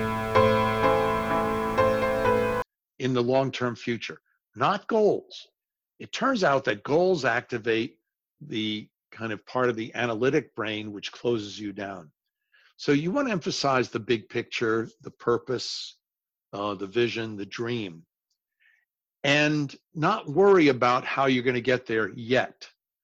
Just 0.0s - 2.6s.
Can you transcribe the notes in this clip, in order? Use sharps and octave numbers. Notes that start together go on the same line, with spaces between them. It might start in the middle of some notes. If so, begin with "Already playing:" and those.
Already playing: A2
A2 C5
E3 C5
E3
A2 C5
C5
A2 B4